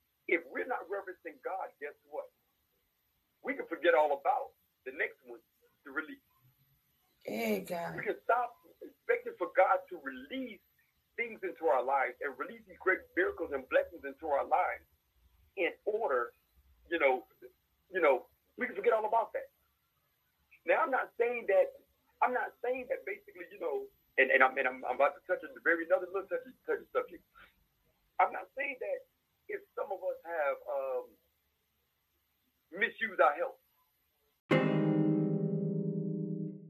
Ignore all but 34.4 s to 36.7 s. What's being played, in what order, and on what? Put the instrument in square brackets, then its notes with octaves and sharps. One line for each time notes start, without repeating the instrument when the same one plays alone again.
[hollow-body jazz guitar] D#3 E3 G3 G#3 C4 D#4